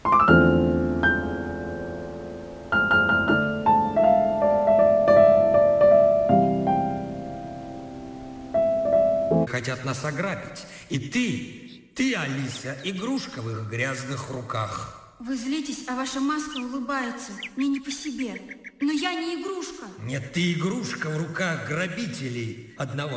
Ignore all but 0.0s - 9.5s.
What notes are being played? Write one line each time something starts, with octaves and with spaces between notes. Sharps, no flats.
C6
D6
E6
E2 D3 F3 A3 C4 F6
G6
F6
F6
F6
D3 A3 D4 F6
A5
E5
F5
D5
E5
D5
D5
E5
D5
D5
E5
C3 E3 G3 F5
G5
E5
D5
E5
E3 A3 C4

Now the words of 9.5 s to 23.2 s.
хотят нас ограбить. И ты, ты, Алиса, игрушка в их грязных руках. Вы злитесь, а ваша маска улыбается. Мне не по себе. Но я не игрушка. Нет, ты игрушка в руках грабителей. Одного